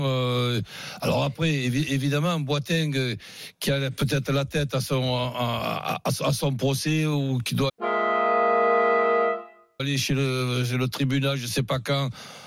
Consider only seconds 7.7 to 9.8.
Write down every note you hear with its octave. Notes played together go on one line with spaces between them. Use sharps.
G#3 A#3 F4 A#4 D#5 E5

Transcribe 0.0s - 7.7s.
euh, alors après, évi- évidemment, Boateng euh, qui a peut-être la tête à son à, à- à son procès ou qui doit